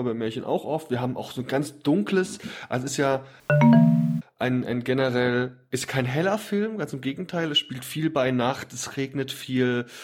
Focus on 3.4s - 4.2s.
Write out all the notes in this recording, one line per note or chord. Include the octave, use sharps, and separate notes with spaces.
D3
A#3
E3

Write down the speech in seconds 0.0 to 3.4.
bei Märchen auch oft. Wir haben auch so ein ganz dunkles, also es ist ja